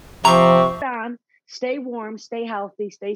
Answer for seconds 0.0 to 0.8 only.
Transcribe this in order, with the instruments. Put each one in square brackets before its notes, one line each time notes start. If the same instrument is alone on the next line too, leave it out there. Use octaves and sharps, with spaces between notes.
[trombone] C3 [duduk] F3 [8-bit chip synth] A#5 [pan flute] C#6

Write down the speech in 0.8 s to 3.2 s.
on, stay warm, stay healthy, stay